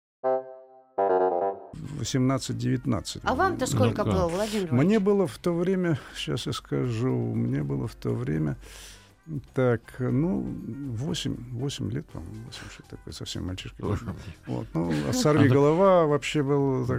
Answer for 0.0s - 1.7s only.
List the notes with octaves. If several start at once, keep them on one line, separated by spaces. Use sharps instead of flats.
C3
G2
F#2
F#2
F2
G2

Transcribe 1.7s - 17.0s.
18-19. А вам-то сколько Ну, было? Владимир Мне Львович? было в то время, сейчас я скажу, мне было в то время, так, ну, 8, 8 лет, по-моему, 8, что такое, совсем мальчишка. Вот, ну, а «Сорви голова» вообще был Да.